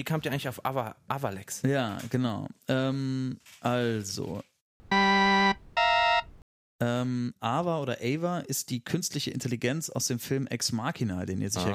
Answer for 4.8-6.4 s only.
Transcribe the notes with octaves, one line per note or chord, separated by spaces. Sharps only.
G3 B5
E5 F5 A#5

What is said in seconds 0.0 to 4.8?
kamt ihr eigentlich auf Ava, Avalex? Ja, genau. Ähm, also,